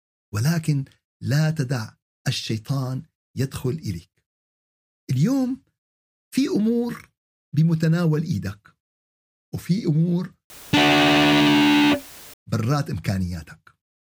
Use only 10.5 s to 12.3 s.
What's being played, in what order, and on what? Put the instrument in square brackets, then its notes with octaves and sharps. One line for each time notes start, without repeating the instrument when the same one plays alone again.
[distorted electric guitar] D4 F#4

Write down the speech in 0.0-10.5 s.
ولكن لا تدع الشيطان يدخل إليك. اليوم في أمور بمتناول إيدك وفي أمور